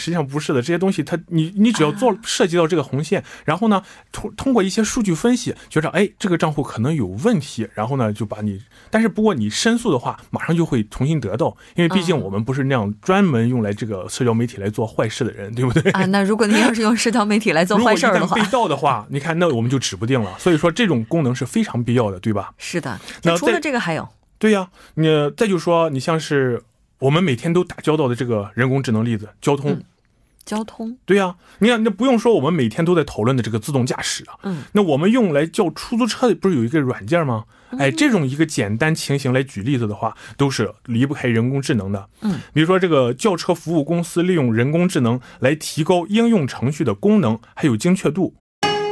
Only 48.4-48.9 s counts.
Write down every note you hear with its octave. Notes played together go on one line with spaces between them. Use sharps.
G#4